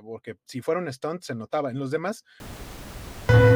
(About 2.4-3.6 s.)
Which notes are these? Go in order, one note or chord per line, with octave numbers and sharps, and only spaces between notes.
A2 C4 B4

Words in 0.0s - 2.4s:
porque si fueron stunts se notaba. En los demás,